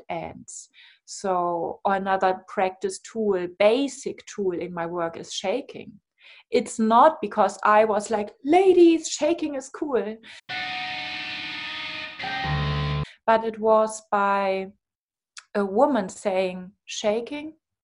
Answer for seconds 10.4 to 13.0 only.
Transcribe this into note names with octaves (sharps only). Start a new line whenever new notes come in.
D4 D#4 F#5
C#2 G5 A#6 C7
D2